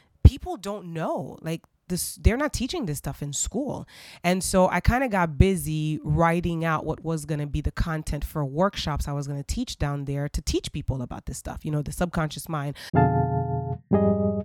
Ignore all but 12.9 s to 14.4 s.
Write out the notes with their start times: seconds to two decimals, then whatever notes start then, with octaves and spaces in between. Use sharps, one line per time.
12.93 F2 B2 D3 G#4 F5 A5
13.91 F2 G#2 G3 G#4 D#5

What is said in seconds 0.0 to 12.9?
people don't know. Like this they're not teaching this stuff in school. And so i kind of got busy writing out what was going to be the content for workshops i was going to teach down there to teach people about this stuff you know the subconscious mind